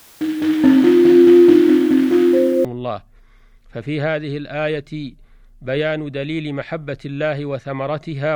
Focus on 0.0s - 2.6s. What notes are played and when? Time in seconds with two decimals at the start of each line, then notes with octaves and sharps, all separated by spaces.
0.21 D#4
0.42 D#4
0.64 C4
0.84 F4
1.05 F4
1.27 F4
1.48 D#4
1.68 C4
1.91 C4
2.11 F4
2.33 C5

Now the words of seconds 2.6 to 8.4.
الله. ففي هذه الآية بيان دليل محبة الله وثمرتها